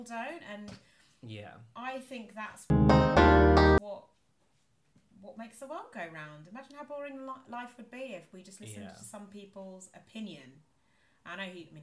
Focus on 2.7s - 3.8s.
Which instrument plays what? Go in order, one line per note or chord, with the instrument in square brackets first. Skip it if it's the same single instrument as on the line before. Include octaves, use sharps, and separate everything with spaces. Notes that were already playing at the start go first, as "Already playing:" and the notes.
Already playing: [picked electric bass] D2 C3 D#3 G#3
[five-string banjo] C4 D#4
[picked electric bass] D#2 D#3 G3 [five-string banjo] D4 F4
[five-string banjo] D#4 G4